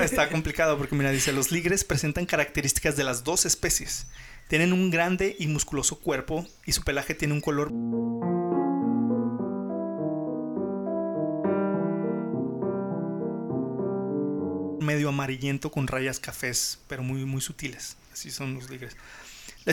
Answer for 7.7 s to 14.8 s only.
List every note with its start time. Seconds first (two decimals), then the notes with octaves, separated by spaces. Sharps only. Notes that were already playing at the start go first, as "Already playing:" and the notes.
Already playing: A#2
7.92 A#3
8.22 F3
8.52 C#4
8.81 A#2
9.10 B3
9.39 G3
9.69 E4
9.98 D#3
10.27 B3
10.56 G3
10.86 E4
11.15 D#3
11.44 G3
11.74 E3
12.03 A#3
12.33 C3
12.62 G3
12.91 E3
13.20 A#3
13.50 C3
13.79 G3
14.08 D3
14.38 F#2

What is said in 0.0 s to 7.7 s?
está complicado porque mira, dice, los ligres presentan características de las dos especies. Tienen un grande y musculoso cuerpo y su pelaje tiene un color